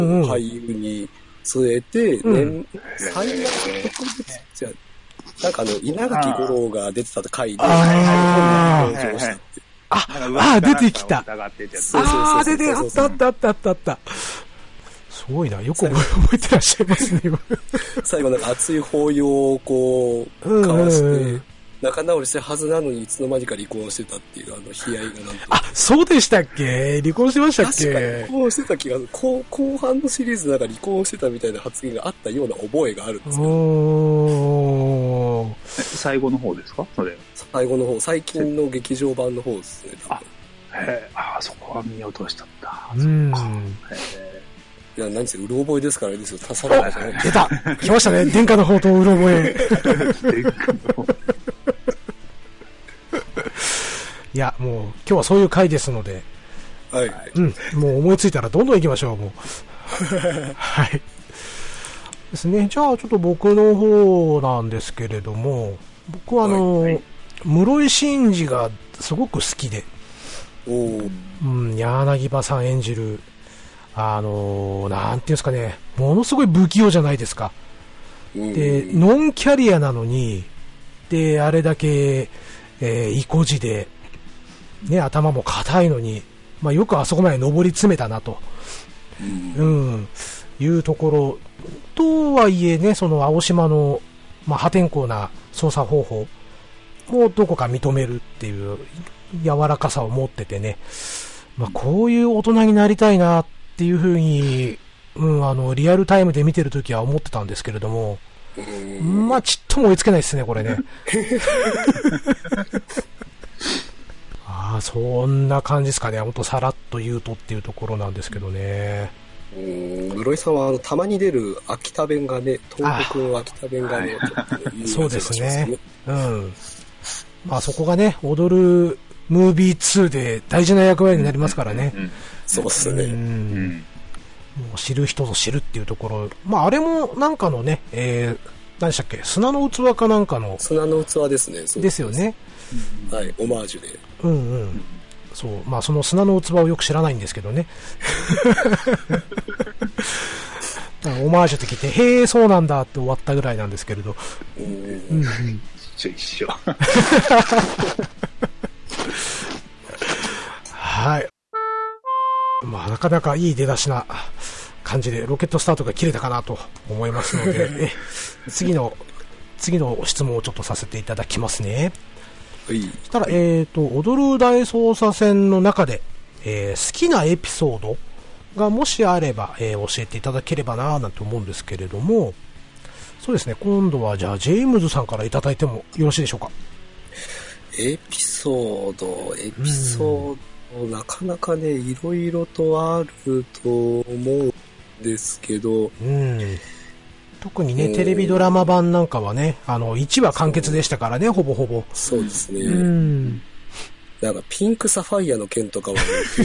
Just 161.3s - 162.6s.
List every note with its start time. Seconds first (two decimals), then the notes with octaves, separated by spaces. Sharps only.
161.54 A4
162.06 C5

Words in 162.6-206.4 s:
まあ、なかなかいい出だしな感じで、ロケットスタートが切れたかなと思いますので、次の、次の質問をちょっとさせていただきますね。したら、えっ、ー、と、踊る大捜査線の中で、えー、好きなエピソードがもしあれば、えー、教えていただければななんて思うんですけれども、そうですね、今度はじゃあ、ジェームズさんからいただいてもよろしいでしょうか。エピソード、エピソード、なかなかね、いろいろとあると思うんですけど、うん。特にね、テレビドラマ版なんかはね、あの、1話完結でしたからね、ほぼほぼ。そうですね。うん。なんか、ピンクサファイアの件とかは、 ね、